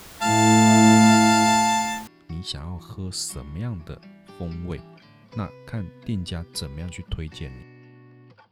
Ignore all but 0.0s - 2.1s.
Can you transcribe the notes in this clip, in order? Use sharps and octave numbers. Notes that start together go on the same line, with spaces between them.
A2 E4 F5 A5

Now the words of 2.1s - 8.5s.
你想要喝什么样的风味，那看店家怎么样去推荐你。